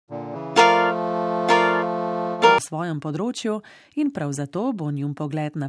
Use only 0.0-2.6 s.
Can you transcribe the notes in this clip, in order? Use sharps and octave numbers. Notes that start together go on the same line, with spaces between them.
A#2 D3
C#3 E3
F3 A3 F4 A#4 D5 F5
F4 A#4 D5 F5
E3 G3 A#4 D5 F5